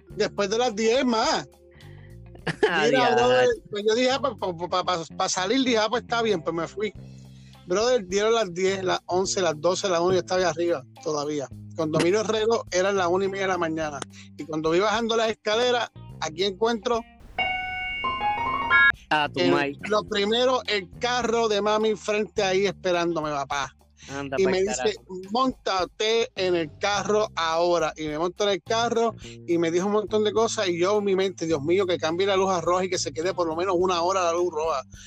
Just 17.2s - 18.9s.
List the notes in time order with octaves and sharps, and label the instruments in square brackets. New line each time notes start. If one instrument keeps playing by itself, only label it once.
[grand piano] F#5 [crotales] F#6 C#7 F7
[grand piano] C6
G#5
A#5
C6
C#6
A#5
[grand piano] C6 [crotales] F6 G#6 C#7